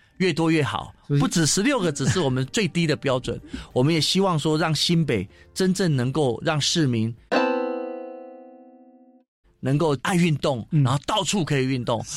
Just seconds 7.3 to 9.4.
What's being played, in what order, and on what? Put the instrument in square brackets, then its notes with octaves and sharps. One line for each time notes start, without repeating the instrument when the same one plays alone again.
[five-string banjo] B3 C4 E4 A5